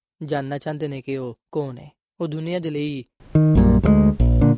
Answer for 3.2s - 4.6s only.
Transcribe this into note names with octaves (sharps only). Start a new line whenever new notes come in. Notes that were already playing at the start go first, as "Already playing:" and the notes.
D#3
A#1 F#2 A#2 G3
D2 F3 G#3
A#1
A#2 D3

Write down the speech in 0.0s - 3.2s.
ਜਾਨਣਾ ਚਾਹੁੰਦੇ ਨੇ ਕਿ ਉਹ ਕੌਣ ਹੈ ਉਹ ਦੁਨੀਆ ਦੇ ਲਈ